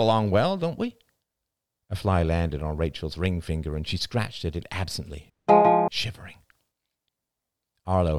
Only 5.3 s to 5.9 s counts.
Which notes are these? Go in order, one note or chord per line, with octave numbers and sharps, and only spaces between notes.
F3 G#3
F3